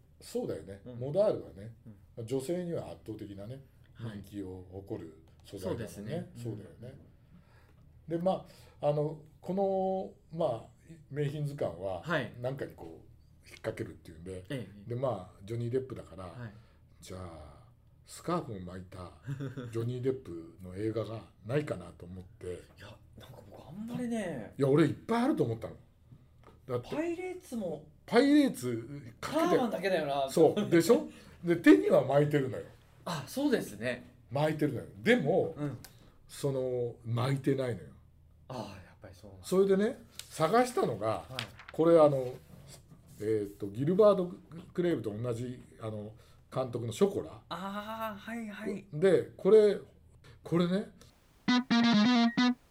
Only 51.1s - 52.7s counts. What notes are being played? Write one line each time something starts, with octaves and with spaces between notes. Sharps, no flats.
B3
A#3
A#3
G#3
B3
A#3
B3